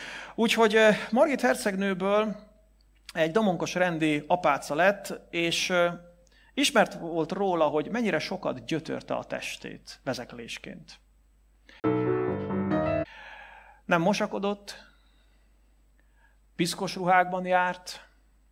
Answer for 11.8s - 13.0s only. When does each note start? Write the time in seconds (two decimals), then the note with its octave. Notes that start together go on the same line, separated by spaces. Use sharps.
11.84 B1 A4
12.06 B2 F#3
12.27 G1
12.50 G2 F#3
12.71 D#2 D#5
12.86 E5